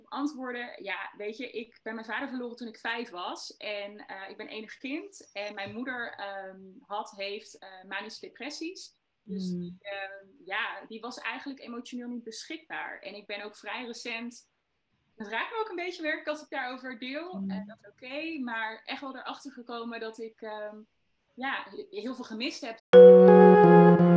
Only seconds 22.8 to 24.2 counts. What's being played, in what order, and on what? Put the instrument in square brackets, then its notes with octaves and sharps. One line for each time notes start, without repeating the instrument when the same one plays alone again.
[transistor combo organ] F#3 [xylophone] B4
[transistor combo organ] G#4
F3
F3